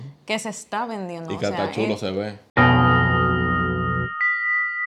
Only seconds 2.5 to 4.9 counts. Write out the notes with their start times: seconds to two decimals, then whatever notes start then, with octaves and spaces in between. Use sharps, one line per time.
2.57 B1 F2 B2 D#6 F6 A#6
4.21 B6